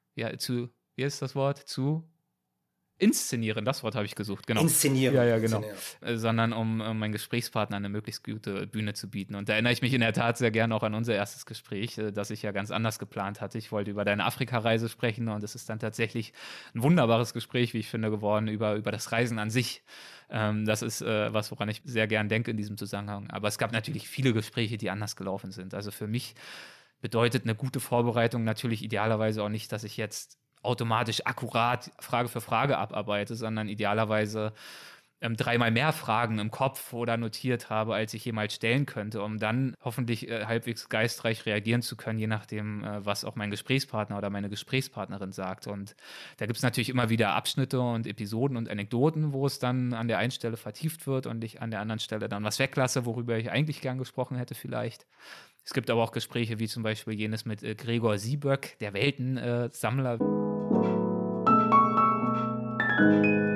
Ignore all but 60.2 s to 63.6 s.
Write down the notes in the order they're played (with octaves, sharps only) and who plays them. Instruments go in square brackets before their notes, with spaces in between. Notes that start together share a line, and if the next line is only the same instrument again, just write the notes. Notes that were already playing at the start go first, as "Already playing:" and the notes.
Already playing: [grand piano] F#2 D#3 G#3 B3
A2 F#3 B3
C#2 B2 A3 E6
C#6
E6
B2 A3
A6
G#6
G#2 D#3 G#3 B3 F#6
D#7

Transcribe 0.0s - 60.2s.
ja, zu, wie ist das Wort? Zu Inszenieren, das Wort habe ich gesucht, genau. Inszenieren. Ja, ja, genau. Inszenieren. Äh, Sondern um, um meinen Gesprächspartner eine möglichst gute Bühne zu bieten. Und da erinnere ich mich in der Tat sehr gerne auch an unser erstes Gespräch, äh, das ich ja ganz anders geplant hatte. Ich wollte über deine Afrika-Reise sprechen und es ist dann tatsächlich ein wunderbares Gespräch, wie ich finde, geworden über, über das Reisen an sich. Ähm, das ist äh, was, woran ich sehr gern denke in diesem Zusammenhang. Aber es gab natürlich viele Gespräche, die anders gelaufen sind. Also für mich bedeutet eine gute Vorbereitung natürlich idealerweise auch nicht, dass ich jetzt automatisch akkurat Frage für Frage abarbeite, sondern idealerweise ähm, dreimal mehr Fragen im Kopf oder notiert habe, als ich jemals stellen könnte, um dann hoffentlich äh, halbwegs geistreich reagieren zu können, je nachdem, äh, was auch mein Gesprächspartner oder meine Gesprächspartnerin sagt. Und da gibt's natürlich immer wieder Abschnitte und Episoden und Anekdoten, wo es dann an der einen Stelle vertieft wird und ich an der anderen Stelle dann was weglasse, worüber ich eigentlich gern gesprochen hätte vielleicht. Es gibt aber auch Gespräche wie zum Beispiel jenes mit äh, Gregor Sieböck, der Weltensammler,